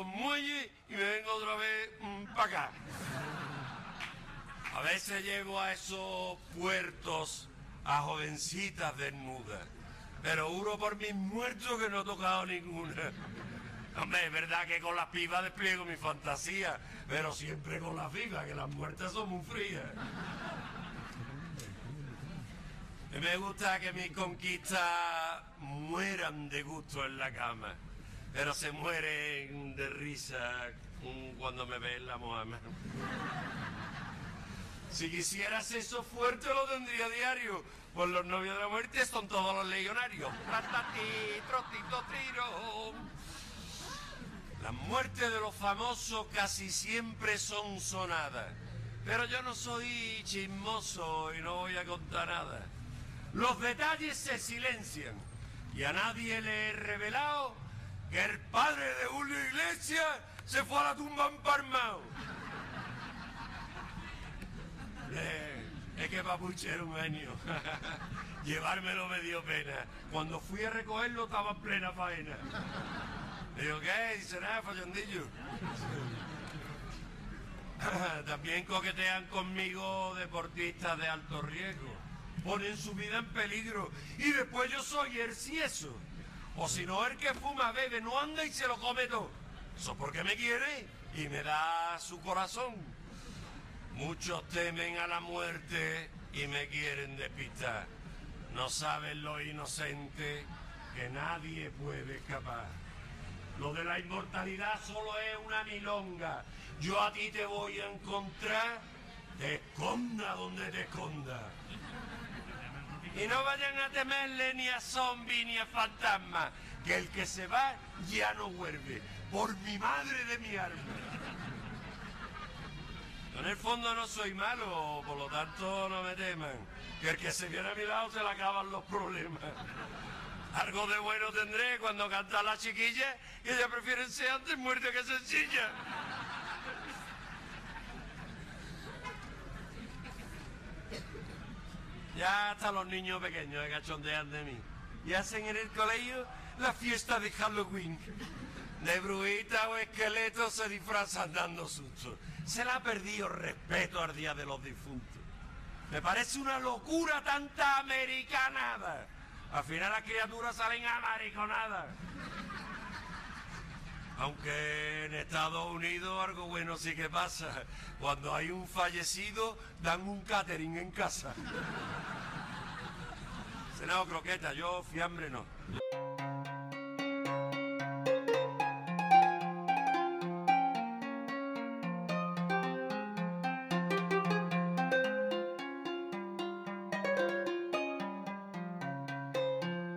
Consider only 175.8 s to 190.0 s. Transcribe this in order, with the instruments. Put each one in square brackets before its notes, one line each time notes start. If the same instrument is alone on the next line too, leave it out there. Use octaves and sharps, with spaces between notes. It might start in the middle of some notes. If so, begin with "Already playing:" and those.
Already playing: [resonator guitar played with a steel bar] C5
C#3
C#3
C#3
C#4
C#4
C#3 C#5
C#4
C#3
C#4 C5
A#4
C#3 C5
C#3 G#5
F3
G#5
F4 G5
G#5
F3
C#4 G5
G#5
G5
F4
F3
C#4 G5
A#3
C#4
C#4
A#3
F3
F3 D#5
F3
G4
C4
G#3
F3
C4
F3 F4
G4
F3
G4
F3
G#4
F3
C4
C5
G#3
F4
C#4
F4
G3
F4
G3
G3 D#5
C#5
F4 C5
C#5
F4
C#4 D#5
G3
G3
F3
C#3
C#3
C#3 C5
F3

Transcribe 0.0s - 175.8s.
muelles y me vengo otra vez para acá. A veces llego a esos puertos a jovencitas desnudas, pero juro por mis muertos que no he tocado ninguna. Hombre, es verdad que con las pibas despliego mi fantasía, pero siempre con las vivas, que las muertas son muy frías. Me gusta que mis conquistas mueran de gusto en la cama, pero se mueren de risa cuando me ven la Mohamed. Si quisieras eso fuerte lo tendría diario, pues los novios de la muerte son todos los legionarios. Las muertes de los famosos casi siempre son sonadas, pero yo no soy chismoso y no voy a contar nada. Los detalles se silencian y a nadie le he revelado que el padre de Julio Iglesias se fue a la tumba empalmado. Eh, es que Papuche era un genio. Llevármelo me dio pena. Cuando fui a recogerlo estaba en plena faena. Le digo, ¿qué? Dice, nada, fallondillo. También coquetean conmigo deportistas de alto riesgo. Ponen su vida en peligro. Y después yo soy el cieso. O si no, el que fuma, bebe, no anda y se lo come todo. Eso porque me quiere y me da su corazón. Muchos temen a la muerte y me quieren despistar. No saben lo inocente que nadie puede escapar. Lo de la inmortalidad solo es una milonga. Yo a ti te voy a encontrar te esconda donde te esconda. Y no vayan a temerle ni a zombi ni a fantasma, que el que se va ya no vuelve, por mi madre de mi alma. En el fondo no soy malo, por lo tanto no me teman, que el que se viene a mi lado se le acaban los problemas. Algo de bueno tendré cuando canta la chiquilla, que ella prefieren ser antes muerte que sencilla. Ya hasta los niños pequeños se cachondean de mí. Y hacen en el colegio la fiesta de Halloween. De bruita o esqueleto se disfrazan dando susto. Se le ha perdido respeto al Día de los Difuntos. Me parece una locura tanta americanada. Al final las criaturas salen amariconadas. Aunque en Estados Unidos algo bueno sí que pasa. Cuando hay un fallecido, dan un catering en casa. Senado croqueta, yo fiambre no. Yo,